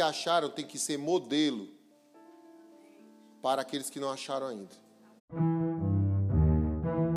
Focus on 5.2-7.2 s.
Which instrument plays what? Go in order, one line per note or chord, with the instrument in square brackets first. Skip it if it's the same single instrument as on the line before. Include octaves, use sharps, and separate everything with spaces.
[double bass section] E3
G2
D#2
E3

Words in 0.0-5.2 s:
acharam tem que ser modelo para aqueles que não acharam ainda.